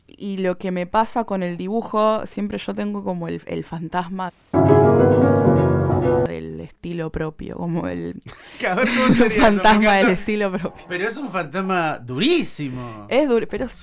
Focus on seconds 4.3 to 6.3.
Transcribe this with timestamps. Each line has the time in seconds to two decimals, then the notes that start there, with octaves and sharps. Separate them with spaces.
4.53 G#1 F#2 C#3 C#4 E4
4.68 E4 G#4
4.84 A#3
4.99 G#1 F#2 D#3 B3
5.21 A#3 C#4
5.44 F#1 F#2 C#3 E3
5.90 B1 A#2
6.05 B3